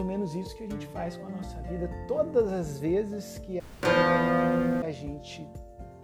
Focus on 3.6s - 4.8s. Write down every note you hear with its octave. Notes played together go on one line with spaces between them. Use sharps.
E2 F3